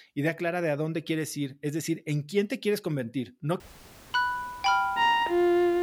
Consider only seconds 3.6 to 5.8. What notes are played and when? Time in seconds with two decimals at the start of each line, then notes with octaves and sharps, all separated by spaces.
4.14 B5 F#6
4.64 G5 B5 F6
4.98 A#5
5.30 F4